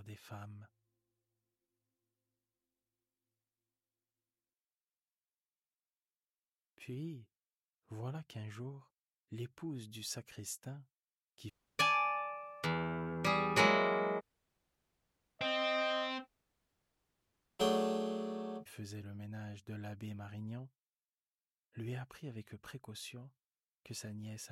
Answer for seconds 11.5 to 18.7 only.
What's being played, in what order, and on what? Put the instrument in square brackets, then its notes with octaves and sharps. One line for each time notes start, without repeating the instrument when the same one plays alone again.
[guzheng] D5 G#5 A5
E2
G3 G#4
F#3 G#3 A#3 E4
[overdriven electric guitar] C4 [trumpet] D#5
[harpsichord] F#3 A3 D4 G#4 G5